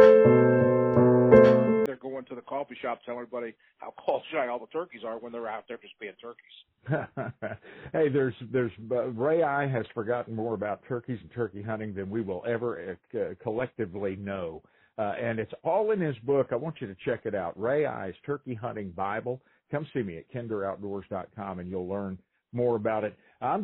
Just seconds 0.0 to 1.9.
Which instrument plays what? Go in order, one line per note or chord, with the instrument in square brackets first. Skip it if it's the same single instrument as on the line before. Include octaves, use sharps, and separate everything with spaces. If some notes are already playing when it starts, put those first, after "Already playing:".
Already playing: [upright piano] A3 [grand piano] A4 C5
[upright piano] B2
B2
B2
[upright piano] A3 [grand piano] A4 C5
[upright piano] A3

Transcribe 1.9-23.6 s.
they're going to the coffee shop telling everybody how call shy all the turkeys are when they're out there just being turkeys. hey, there's there's uh, Ray Eye has forgotten more about turkeys and turkey hunting than we will ever uh, collectively know. Uh, and it's all in his book. I want you to check it out. Ray Eye's Turkey Hunting Bible. Come see me at kinderoutdoors.com and you'll learn more about it. I'm